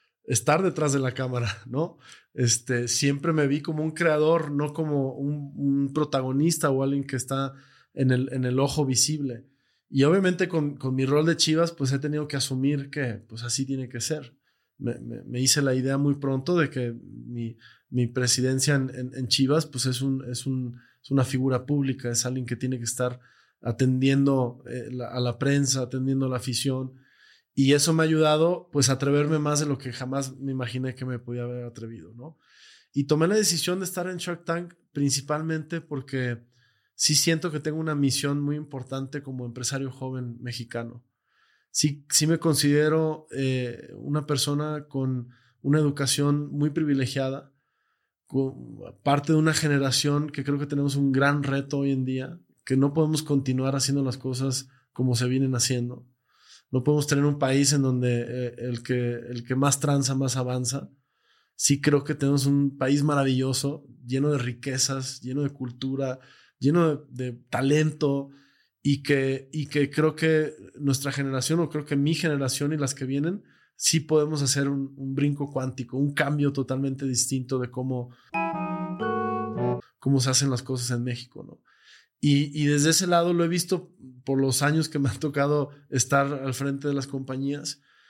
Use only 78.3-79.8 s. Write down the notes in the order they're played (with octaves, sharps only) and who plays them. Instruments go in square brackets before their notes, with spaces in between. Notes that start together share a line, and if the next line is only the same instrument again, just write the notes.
[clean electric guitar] F#3 [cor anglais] E4 [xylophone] G#5
[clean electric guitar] F3 F#3 [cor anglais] D#4
[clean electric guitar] G#2 A3 [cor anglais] F#4 [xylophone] A4 A#4 F#6
[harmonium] B2 [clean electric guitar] F3 G3 D5